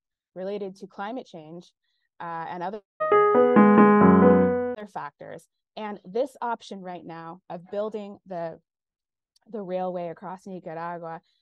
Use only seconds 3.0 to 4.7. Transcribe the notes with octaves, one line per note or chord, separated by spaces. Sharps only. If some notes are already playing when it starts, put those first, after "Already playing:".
Already playing: D#5
G#4
B3
G#3
G#3
F#2
B3